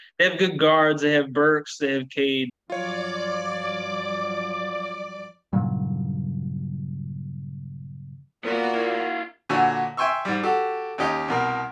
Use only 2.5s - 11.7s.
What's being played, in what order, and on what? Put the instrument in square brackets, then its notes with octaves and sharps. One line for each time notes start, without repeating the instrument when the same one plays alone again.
[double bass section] G2 F3 F#3 [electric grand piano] F4 C#5 [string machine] D5 D6
[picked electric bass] G2 A#2 C#3 F#3
[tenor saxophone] A#2 [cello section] A#3 F#4 A#4 [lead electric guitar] B3
[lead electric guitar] E4 F4
[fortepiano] A#2 D3 F#4 C#5 G#5 E6
E5 G5 G#5 C6 C#6 E6
G#2 G3
F#4 G4 A4
D#2 C#4 G4 D#5 A#5
C2 B2 A#4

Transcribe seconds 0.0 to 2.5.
they have good guards. They have Burks. They have Cade.